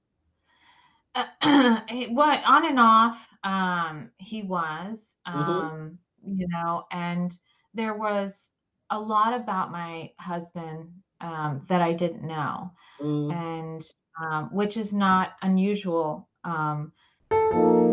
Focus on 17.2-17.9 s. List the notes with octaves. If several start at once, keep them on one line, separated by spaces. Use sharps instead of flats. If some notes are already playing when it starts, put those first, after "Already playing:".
A4
F3 A#3 D#4 A4